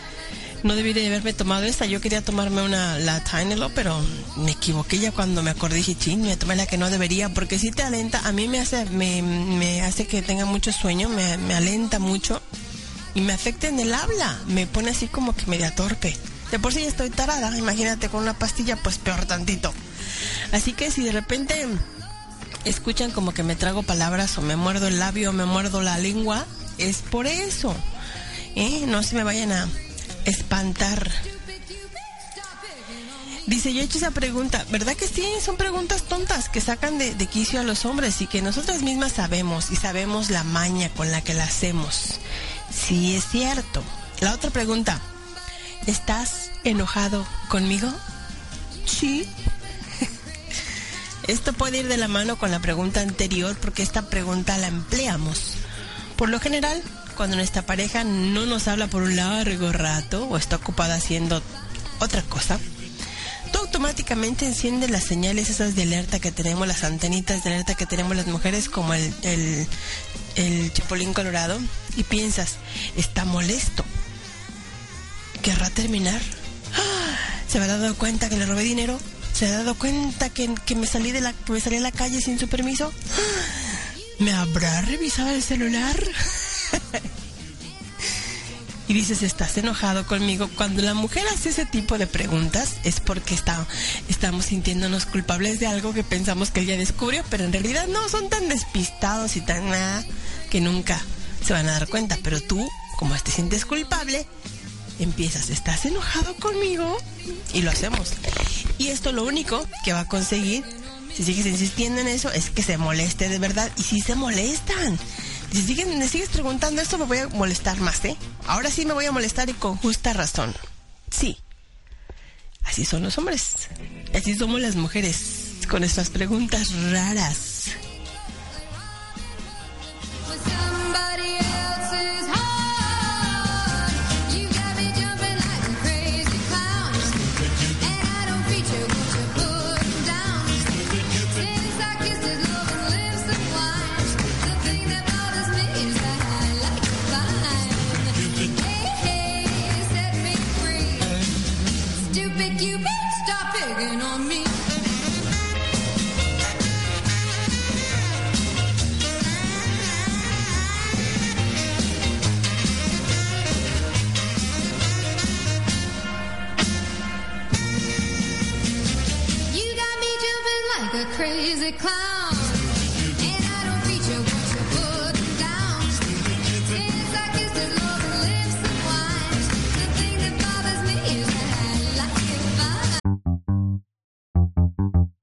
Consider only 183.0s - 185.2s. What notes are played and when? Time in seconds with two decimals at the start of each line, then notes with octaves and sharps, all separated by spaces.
183.05 G2
183.26 F2
183.48 G2
184.35 F2
184.57 F2
184.79 G2
184.94 F2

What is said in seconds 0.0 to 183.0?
No debí de haberme tomado esta. Yo quería tomarme una, la Tylenol, pero me equivoqué ya cuando me acordé. Dije, chin, me tomé la que no debería, porque si te alenta. A mí me hace, me, hace que tenga mucho sueño, me, me alenta mucho y me afecta en el habla. Me pone así como que media torpe. De por sí ya estoy tarada. Imagínate con una pastilla, pues peor tantito. Así que si de repente escuchan como que me trago palabras o me muerdo el labio o me muerdo la lengua, es por eso. ¿Eh? No se me vayan a espantar. Dice, yo he hecho esa pregunta, ¿verdad que sí? Son preguntas tontas que sacan de, de quicio a los hombres y que nosotras mismas sabemos y sabemos la maña con la que la hacemos. Sí, es cierto. La otra pregunta, ¿estás enojado conmigo? Sí. Esto puede ir de la mano con la pregunta anterior porque esta pregunta la empleamos. Por lo general, cuando nuestra pareja no nos habla por un largo rato o está ocupada haciendo otra cosa, tú automáticamente enciendes las señales esas de alerta que tenemos, las antenitas de alerta que tenemos las mujeres como el, el, el colorado y piensas, está molesto. ¿Querrá terminar? ¡Ah! ¿Se habrá dado cuenta que le robé dinero? ¿Se ha dado cuenta que, que me salí de la que me salí a la calle sin su permiso? ¿Me habrá revisado el celular? y dices, ¿estás enojado conmigo? Cuando la mujer hace ese tipo de preguntas es porque está, estamos sintiéndonos culpables de algo que pensamos que ella descubrió, pero en realidad no, son tan despistados y tan nada que nunca se van a dar cuenta. Pero tú, como te sientes culpable, empiezas, ¿estás enojado conmigo? Y lo hacemos. Y esto lo único que va a conseguir, si sigues insistiendo en eso, es que se moleste de verdad. Y si se molestan. Si me sigues preguntando esto, me voy a molestar más, ¿eh? Ahora sí me voy a molestar y con justa razón. Sí. Así son los hombres. Así somos las mujeres. Con estas preguntas raras.